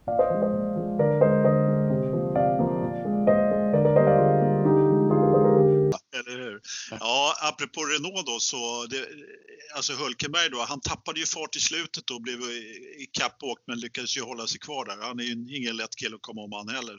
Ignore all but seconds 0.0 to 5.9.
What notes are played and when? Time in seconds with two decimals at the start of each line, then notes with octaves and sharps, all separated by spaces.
0.07 A#2 D5 F5
0.19 C5 D#5
0.30 F3 G#3
0.42 C5 D#5
0.53 A#2
0.76 F3 G#3
0.98 D3 A#4 D5
1.21 G#3 C5 D#5
1.44 D3 C5 D#5
1.68 G#3
1.90 C3
2.13 F3 A#3
2.35 C3 D5 F5
2.59 F3 A#3
2.82 A#2
3.05 G#3
3.27 A#2 C5 D#5
3.51 G#3
3.73 D3 A#4 D5
3.85 A#4 D5
3.96 G3 A#3 C5 D#5
4.07 D5 F5
4.18 D3 F4 G#4
4.41 G3 A#3
4.64 D3 D#4 G4
4.88 F3 G#3
5.10 D3 F4 G#4
5.22 G4 A#4
5.33 F3 G#3 G#4 C5
5.44 G4 A#4
5.56 D3 G4 A#4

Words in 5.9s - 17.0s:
Eller hur? Ja, apropå Renault då så, det, alltså Hulkenberg då, han tappade ju fart i slutet och blev ikappåkt men lyckades ju hålla sig kvar där. Han är ju ingen lätt kille att komma om han heller.